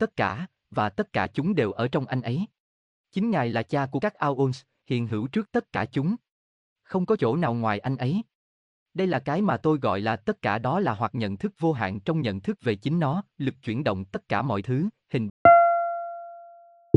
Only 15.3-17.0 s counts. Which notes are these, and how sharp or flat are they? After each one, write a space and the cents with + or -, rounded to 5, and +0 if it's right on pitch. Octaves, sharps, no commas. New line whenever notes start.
F5 -30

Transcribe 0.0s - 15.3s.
tất cả, và tất cả chúng đều ở trong anh ấy. Chính Ngài là cha của các Aons, hiện hữu trước tất cả chúng. Không có chỗ nào ngoài anh ấy. Đây là cái mà tôi gọi là tất cả đó là hoặc nhận thức vô hạn trong nhận thức về chính nó, lực chuyển động tất cả mọi thứ, hình